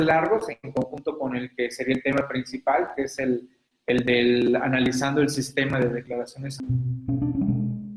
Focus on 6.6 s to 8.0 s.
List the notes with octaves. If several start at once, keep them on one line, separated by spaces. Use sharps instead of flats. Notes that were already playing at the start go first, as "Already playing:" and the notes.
Already playing: C4
B2
B2 C#4
D4
C#4
G3
B2 G#3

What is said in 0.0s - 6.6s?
largos en conjunto con el que sería el tema principal, que es el, el del analizando el sistema de declaraciones